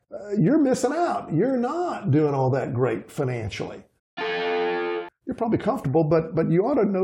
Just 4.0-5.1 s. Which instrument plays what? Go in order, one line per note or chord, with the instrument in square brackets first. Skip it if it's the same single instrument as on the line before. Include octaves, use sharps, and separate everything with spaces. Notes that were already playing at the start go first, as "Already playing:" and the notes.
[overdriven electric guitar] F4 A4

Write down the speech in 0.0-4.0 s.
uh, you're missing out. You're not doing all that great financially.